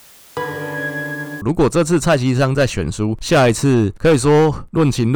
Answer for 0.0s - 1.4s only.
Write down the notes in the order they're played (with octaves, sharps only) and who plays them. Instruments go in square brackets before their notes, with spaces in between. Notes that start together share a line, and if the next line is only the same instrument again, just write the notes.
[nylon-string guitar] D3 D#3 F#4 [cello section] C#4 D4 [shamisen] B4 [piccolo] G#6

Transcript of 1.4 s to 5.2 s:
如果这次蔡其昌再选输，下一次可以说论情。